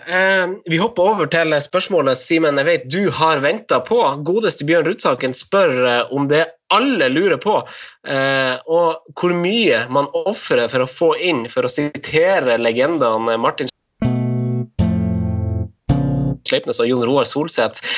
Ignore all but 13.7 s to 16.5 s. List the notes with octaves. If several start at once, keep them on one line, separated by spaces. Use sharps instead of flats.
B2 A3
F2 A2 F3 A3
A#1 C#3 F3 B3